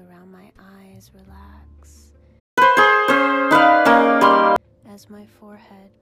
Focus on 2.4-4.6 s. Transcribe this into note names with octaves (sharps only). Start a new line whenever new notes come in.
B4 C5
G#4 C5
C#4 C5
D#4 B4 D5 F5
A#3 C#4
G3 C6